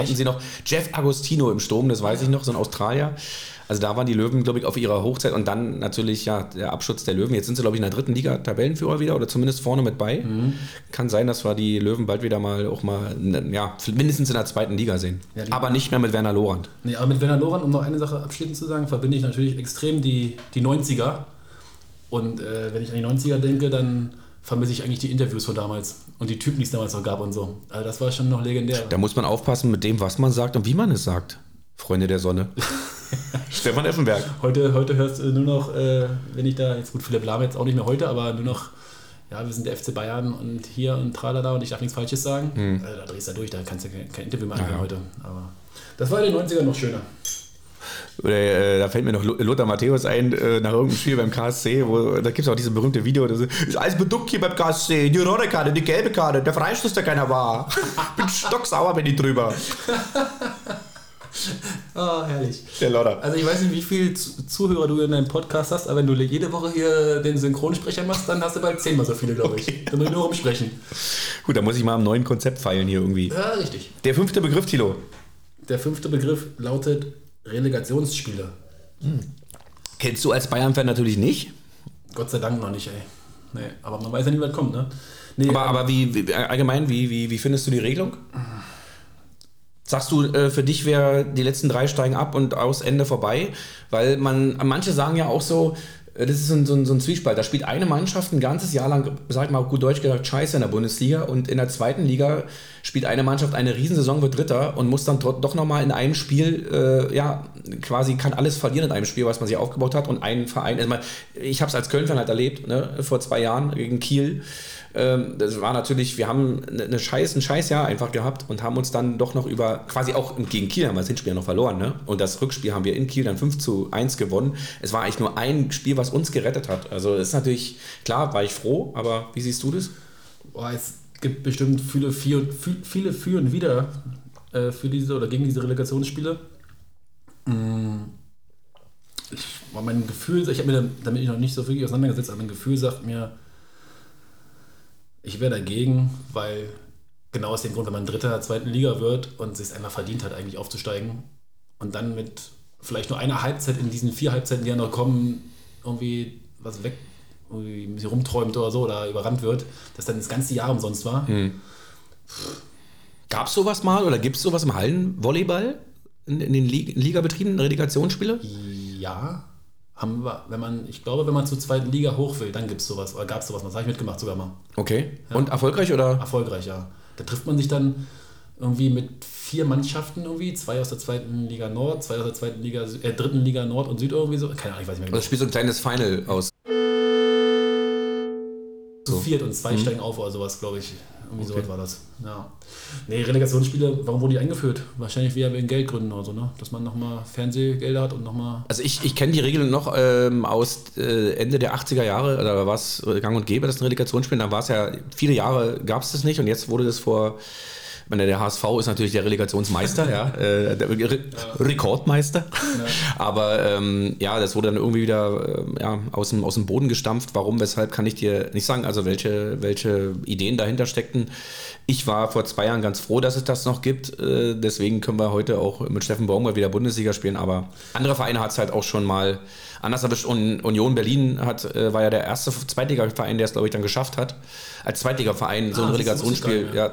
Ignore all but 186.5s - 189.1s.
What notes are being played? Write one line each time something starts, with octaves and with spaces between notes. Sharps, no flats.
B3 A4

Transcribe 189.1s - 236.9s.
Zu so. viert und zwei mhm. steigen auf oder sowas, glaube ich. Irgendwie okay. so war das. Ja. Nee, Relegationsspiele, warum wurden die eingeführt? Wahrscheinlich wieder wegen Geldgründen oder so, ne? Dass man nochmal Fernsehgelder hat und nochmal. Also ich, ich kenne die Regeln noch ähm, aus äh, Ende der 80er Jahre, oder war es gang und gäbe, das ein Relegationsspiel. Da war es ja, viele Jahre gab es das nicht und jetzt wurde das vor meine, der HSV ist natürlich der Relegationsmeister, ja, äh, der Re ja. Rekordmeister. Ja. Aber ähm, ja, das wurde dann irgendwie wieder äh, ja, aus, dem, aus dem Boden gestampft. Warum, weshalb, kann ich dir nicht sagen. Also welche, welche Ideen dahinter steckten. Ich war vor zwei Jahren ganz froh, dass es das noch gibt. Äh, deswegen können wir heute auch mit Steffen Baumgart wieder Bundesliga spielen. Aber andere Vereine hat es halt auch schon mal anders erwischt. Und Union Berlin hat, äh, war ja der erste Zweitliga-Verein, der es, glaube ich, dann geschafft hat, als Zweitliga-Verein so ein ah, Relegationsspiel ja. ja.